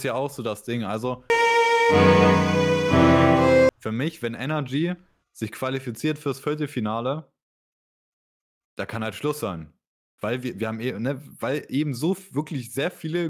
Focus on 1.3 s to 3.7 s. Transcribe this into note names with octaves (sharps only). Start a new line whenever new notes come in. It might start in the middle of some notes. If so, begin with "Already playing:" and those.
Already playing: A#4
F#2 D#3 G#3 B3 B4
F2 C3 E3 G3
C5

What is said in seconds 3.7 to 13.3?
für mich, wenn Energy sich qualifiziert fürs Viertelfinale, da kann halt Schluss sein. Weil wir, wir haben eh, ne, weil eben so wirklich sehr viele